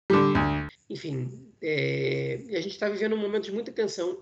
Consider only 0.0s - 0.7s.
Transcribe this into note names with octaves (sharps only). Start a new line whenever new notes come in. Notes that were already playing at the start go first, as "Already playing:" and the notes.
D3 G3
D2